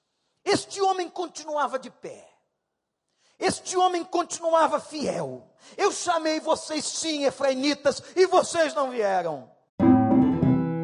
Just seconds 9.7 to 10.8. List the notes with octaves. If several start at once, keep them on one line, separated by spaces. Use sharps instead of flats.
A2 G3 C4 E4
C3 G3 C4 E4
D3
E3
C3 E3 G3 C4